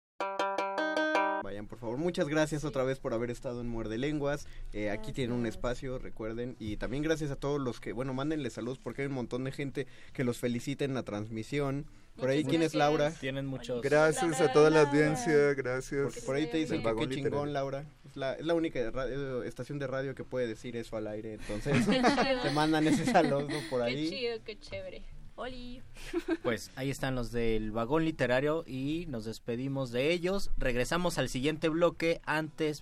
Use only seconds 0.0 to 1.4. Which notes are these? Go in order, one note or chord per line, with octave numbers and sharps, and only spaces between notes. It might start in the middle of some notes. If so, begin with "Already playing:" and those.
G3
G3
G3
D#4
D#4
G3